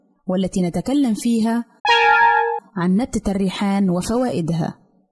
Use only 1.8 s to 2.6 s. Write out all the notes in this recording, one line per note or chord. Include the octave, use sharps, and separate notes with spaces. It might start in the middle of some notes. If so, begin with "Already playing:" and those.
A#4 G#5 A5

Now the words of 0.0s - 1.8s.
والتي نتكلم فيها